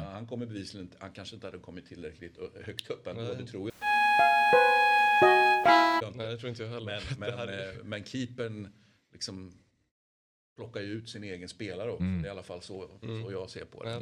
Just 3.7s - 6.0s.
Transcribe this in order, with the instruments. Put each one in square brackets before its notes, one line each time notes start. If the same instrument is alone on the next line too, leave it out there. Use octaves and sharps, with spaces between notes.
[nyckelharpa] G#5
[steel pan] F5
B4 C5
F#4 D#5
[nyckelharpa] E4 [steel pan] F5 G#5